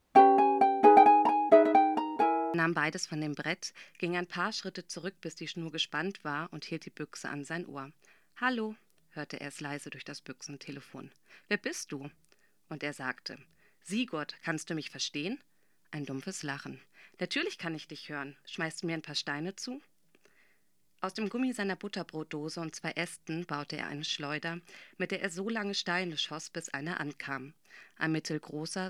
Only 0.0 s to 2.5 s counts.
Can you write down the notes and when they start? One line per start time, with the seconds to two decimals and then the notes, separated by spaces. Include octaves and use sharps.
0.15 C#4 G4 B4 G5
0.38 G#5
0.61 G5
0.83 D#4 G#4 B4 G#5
0.97 G5
1.06 G#5
1.25 A#5
1.29 G#5
1.51 D#4 G#4 B4 E5
1.65 E5
1.75 G5
1.97 A#5
2.19 E4 A#4 G#5